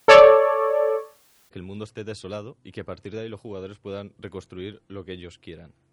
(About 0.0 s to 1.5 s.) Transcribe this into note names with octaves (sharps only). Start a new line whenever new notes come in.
A4 C#5 D5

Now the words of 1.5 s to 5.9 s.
que el mundo esté desolado y que a partir de ahí los jugadores puedan reconstruir lo que ellos quieran.